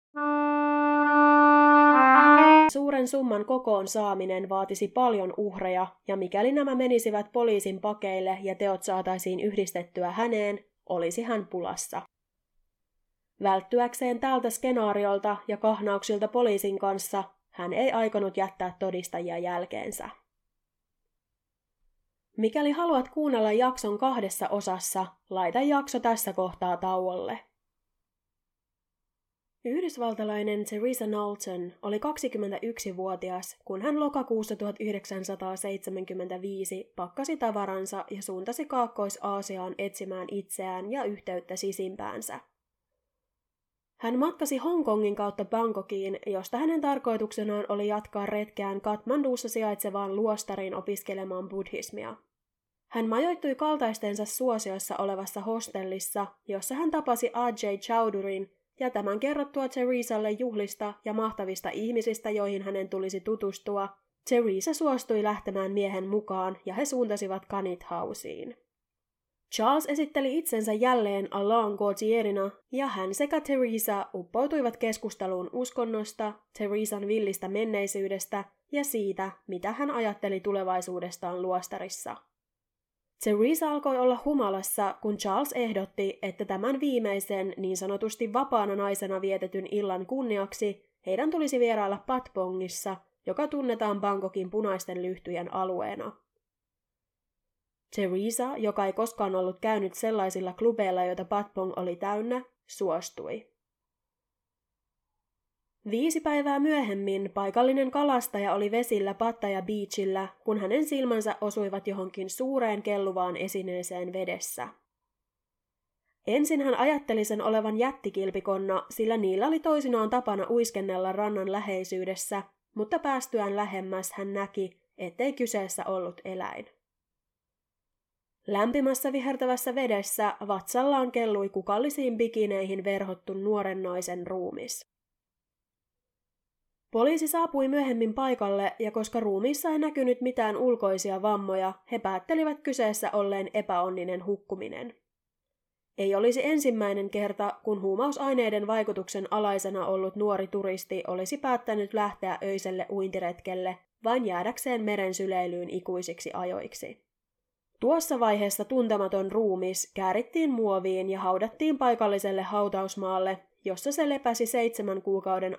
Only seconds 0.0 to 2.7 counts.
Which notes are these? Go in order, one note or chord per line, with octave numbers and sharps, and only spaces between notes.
D4
D4
C4
D4
D#4